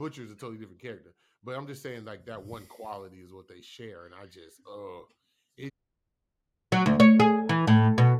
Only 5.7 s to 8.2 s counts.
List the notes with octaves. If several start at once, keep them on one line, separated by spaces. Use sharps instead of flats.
F#3
D2
C#5
G#4
E3
A2
B2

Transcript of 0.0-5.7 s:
Butcher's a totally different character, but I'm just saying like that one quality is what they share, and I just oh, it